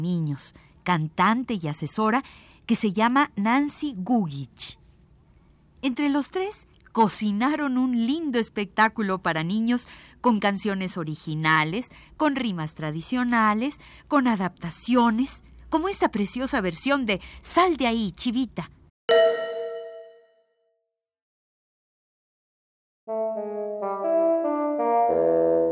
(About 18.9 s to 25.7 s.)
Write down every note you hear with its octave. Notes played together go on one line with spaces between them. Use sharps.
A#4 E5
A3
G#3
G3
E4
D4
A#3
E2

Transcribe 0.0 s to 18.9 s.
niños, cantante y asesora, que se llama Nancy Gugich. Entre los tres cocinaron un lindo espectáculo para niños con canciones originales, con rimas tradicionales, con adaptaciones, como esta preciosa versión de Sal de ahí, chivita,